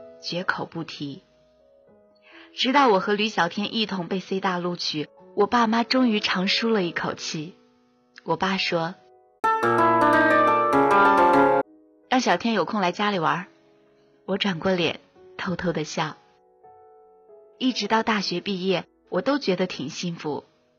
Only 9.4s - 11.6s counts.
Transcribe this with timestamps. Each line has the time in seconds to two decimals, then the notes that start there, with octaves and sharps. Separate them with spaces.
9.44 A4
9.63 A#2
9.78 E4
10.01 D4
10.13 D#4
10.30 D5
10.47 A4
10.73 C#3
10.91 G3
11.05 A5
11.17 F3
11.33 C#3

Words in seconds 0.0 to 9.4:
绝口不提。直到我和吕小天一同被 C 大录取。我爸妈终于长舒了一口气。我爸说